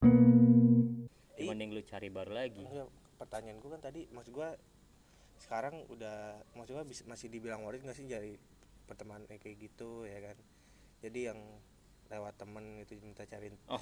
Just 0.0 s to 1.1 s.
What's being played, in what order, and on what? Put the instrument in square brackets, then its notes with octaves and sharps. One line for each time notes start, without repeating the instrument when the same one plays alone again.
[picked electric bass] B2 A#3 B3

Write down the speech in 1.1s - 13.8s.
Dibanding lu cari baru lagi. Pertanyaan gue kan tadi maksud gue sekarang udah maksud gue masih dibilang worth it nggak sih jadi pertemanan kayak gitu ya kan? Jadi yang lewat temen itu minta cariin Oh.